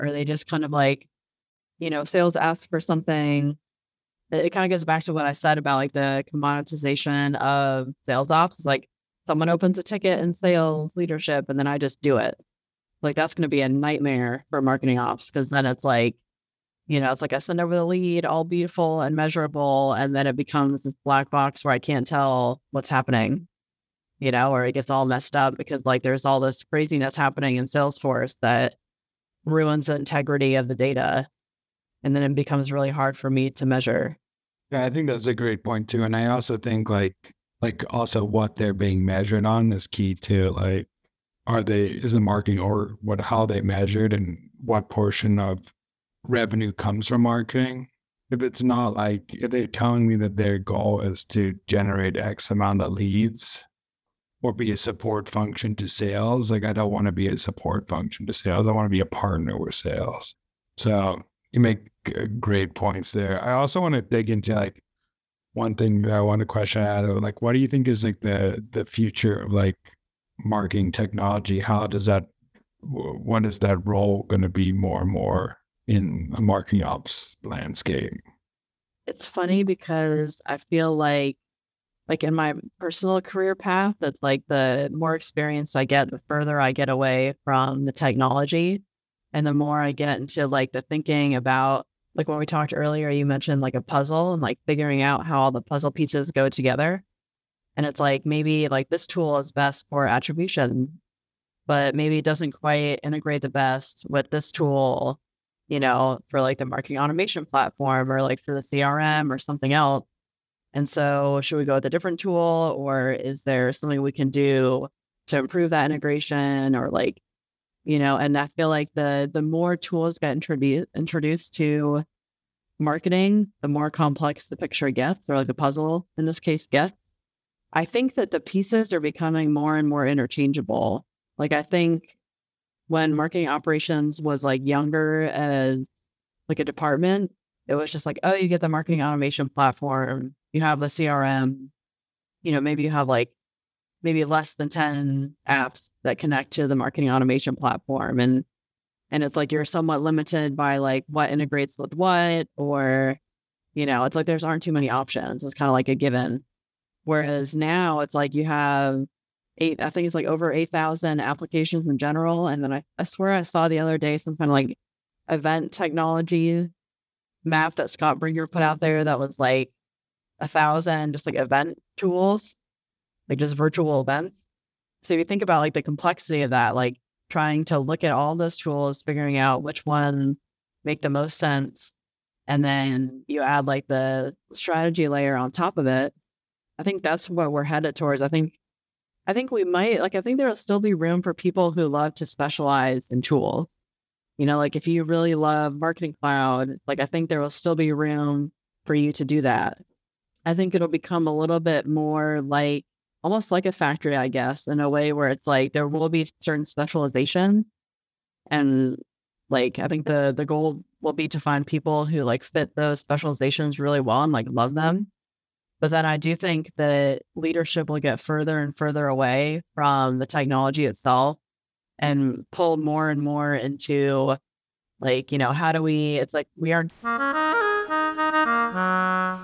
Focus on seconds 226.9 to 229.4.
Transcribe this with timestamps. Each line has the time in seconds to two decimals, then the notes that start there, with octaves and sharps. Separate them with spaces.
227.05 A#3
227.19 C#4
227.33 D#4
227.53 A#4
227.61 G#4
227.90 D#4
228.18 D#4
228.32 D#4
228.46 A#3
228.74 F#3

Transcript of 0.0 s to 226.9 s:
are they just kind of like, you know, sales asks for something? It, it kind of goes back to what I said about like the commoditization of sales ops. It's like someone opens a ticket in sales leadership and then I just do it. Like that's going to be a nightmare for marketing ops because then it's like, you know, it's like I send over the lead, all beautiful and measurable, and then it becomes this black box where I can't tell what's happening, you know, or it gets all messed up because like there's all this craziness happening in Salesforce that ruins the integrity of the data. And then it becomes really hard for me to measure. Yeah, I think that's a great point too. And I also think like like also what they're being measured on is key too. Like are they is the marketing or what how they measured and what portion of revenue comes from marketing. If it's not like if they're telling me that their goal is to generate X amount of leads or be a support function to sales, like I don't want to be a support function to sales. I want to be a partner with sales. So you make great points there. I also want to dig into like one thing that I want to question out of like what do you think is like the the future of like marketing technology? How does that what is that role going to be more and more in a marketing ops landscape? It's funny because I feel like like in my personal career path, that's like the more experience I get, the further I get away from the technology. And the more I get into like the thinking about like when we talked earlier, you mentioned like a puzzle and like figuring out how all the puzzle pieces go together. And it's like maybe like this tool is best for attribution, but maybe it doesn't quite integrate the best with this tool you know, for like the marketing automation platform or like for the CRM or something else. And so, should we go with a different tool or is there something we can do to improve that integration or like, you know, and I feel like the the more tools get introduced introduced to marketing, the more complex the picture gets, or like the puzzle in this case gets. I think that the pieces are becoming more and more interchangeable. Like I think when marketing operations was like younger as like a department, it was just like, oh, you get the marketing automation platform, you have the CRM, you know, maybe you have like maybe less than 10 apps that connect to the marketing automation platform. And and it's like you're somewhat limited by like what integrates with what, or, you know, it's like there's aren't too many options. It's kind of like a given. Whereas now it's like you have eight, I think it's like over 8,000 applications in general. And then I, I swear I saw the other day some kind of like event technology map that Scott Brinker put out there that was like a thousand just like event tools, like just virtual events. So if you think about like the complexity of that, like trying to look at all those tools, figuring out which ones make the most sense. And then you add like the strategy layer on top of it. I think that's what we're headed towards. I think I think we might like I think there'll still be room for people who love to specialize in tools. You know, like if you really love marketing cloud, like I think there will still be room for you to do that. I think it'll become a little bit more like almost like a factory, I guess, in a way where it's like there will be certain specializations. And like I think the the goal will be to find people who like fit those specializations really well and like love them. But then I do think that leadership will get further and further away from the technology itself and pull more and more into like, you know, how do we, it's like we aren't